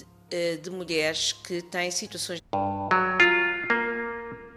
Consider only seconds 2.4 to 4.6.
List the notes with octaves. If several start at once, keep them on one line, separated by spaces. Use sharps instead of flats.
G2
F#3
F4
A#3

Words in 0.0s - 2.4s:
eh, de mulheres que têm situações